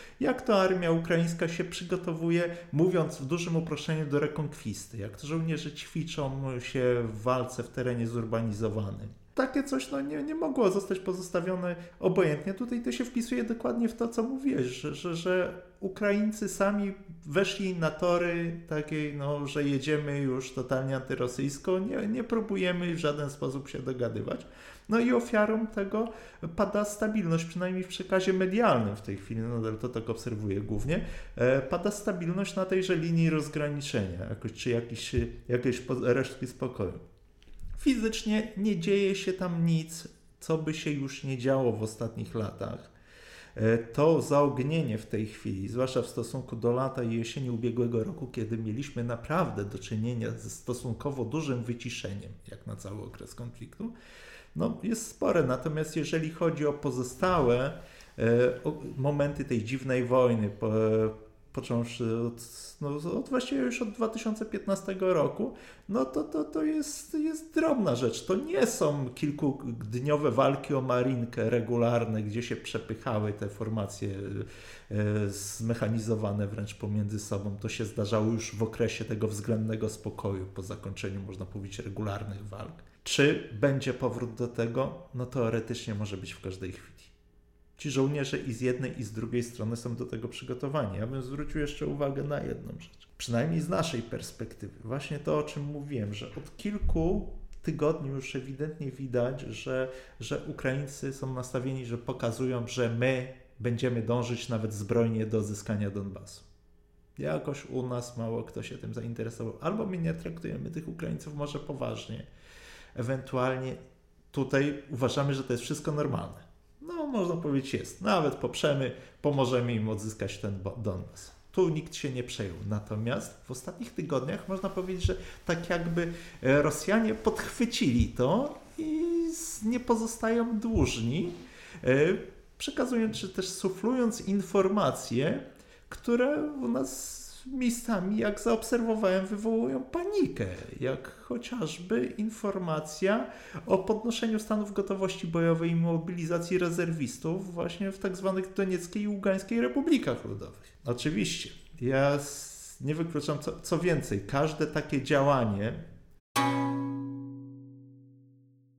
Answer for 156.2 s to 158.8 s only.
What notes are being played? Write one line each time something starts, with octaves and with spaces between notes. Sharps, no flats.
B2 C#4 C#5 B5